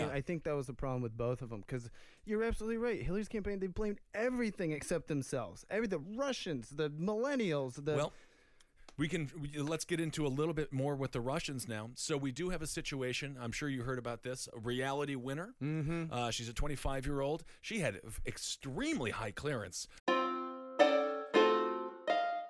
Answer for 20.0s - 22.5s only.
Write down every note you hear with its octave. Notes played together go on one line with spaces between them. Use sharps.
C4 F4 G5
C#4 A4 D5 F#5 G5
A3 C4 F4 F#4 A4
D#5 F5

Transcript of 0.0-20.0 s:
Yeah. I think that was the problem with both of them because you're absolutely right. Hillary's campaign, they blamed everything except themselves. Every the Russians, the millennials, the Well, We can we, let's get into a little bit more with the Russians now. So we do have a situation. I'm sure you heard about this. A Reality Winner. Mm-hmm. Uh, she's a 25 year old. She had extremely high clearance.